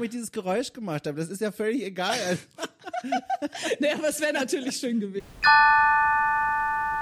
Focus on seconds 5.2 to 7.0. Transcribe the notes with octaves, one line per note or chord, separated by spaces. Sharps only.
A5 D6 F#6 A6 D#7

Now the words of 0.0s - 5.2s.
ich dieses Geräusch gemacht habe. Das ist ja völlig egal. nee, aber es wäre natürlich schön gewesen.